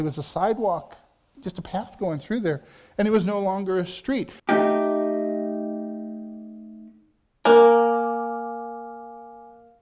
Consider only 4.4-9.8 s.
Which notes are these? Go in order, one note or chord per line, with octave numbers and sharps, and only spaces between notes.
A3 D#4 G4
A#3 A#4 G#5 D6 F#6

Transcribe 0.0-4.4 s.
It was a sidewalk just a path going through there. And it was no longer a street.